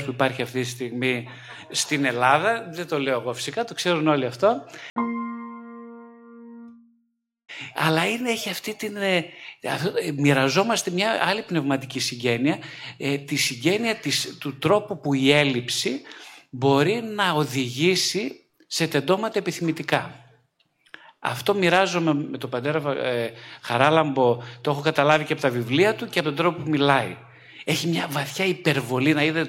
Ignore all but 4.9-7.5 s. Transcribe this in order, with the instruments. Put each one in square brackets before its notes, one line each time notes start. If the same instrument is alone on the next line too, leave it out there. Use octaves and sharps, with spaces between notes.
[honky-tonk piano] A#3 C6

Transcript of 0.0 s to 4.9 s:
που υπάρχει αυτή τη στιγμή στην Ελλάδα. Δεν το λέω εγώ φυσικά, το ξέρουν όλοι αυτό.